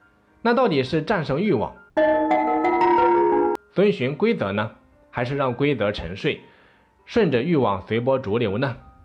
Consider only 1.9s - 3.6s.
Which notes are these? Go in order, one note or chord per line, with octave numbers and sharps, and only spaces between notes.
D#4 D#5
A#4
D#4 F#5
A#4
F4 F#5
F4 A#5
B4
G#4
D4